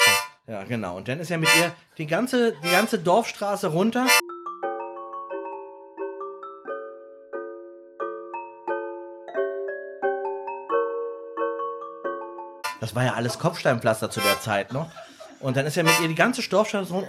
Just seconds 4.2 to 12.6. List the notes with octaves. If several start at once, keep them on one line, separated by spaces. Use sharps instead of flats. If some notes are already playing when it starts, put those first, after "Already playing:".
Already playing: F4
E6
D6
C#4 F4 A4 C#5 G5
A#5
C#6
C#6
E4 G4 C#5 A#5
A#5
A5
E4 G4 C#5 A#5
D6
E6
C#4 F4 A4 C#5
C#4 F4 A4 C#5
F4 A4 C#5 D6
A#5
F4 A4 C#5 A5
F5
C#4 G4 C#5 E5
D5
C#4 G4 C#5 G5
A5
A#5
E4 A#4 C#5 C#6
E4 A#4 C#5 C#6
C#6
D6
C#4 F4 A4 C#5 C#6
A5
A5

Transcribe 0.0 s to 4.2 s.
Ja, genau. Und dann ist er mit ihr die ganze, die ganze Dorfstraße runter.